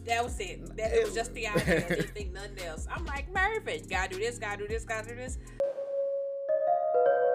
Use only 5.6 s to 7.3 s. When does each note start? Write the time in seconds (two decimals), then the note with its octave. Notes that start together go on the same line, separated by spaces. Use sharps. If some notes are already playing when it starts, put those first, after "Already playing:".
Already playing: C#5
6.49 D#5
6.67 F5
6.94 B4
7.06 C#5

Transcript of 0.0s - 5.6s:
That was it. That it was just the idea. didn't think nothing else. I'm like, Mervin, gotta do this, gotta do this, gotta do this.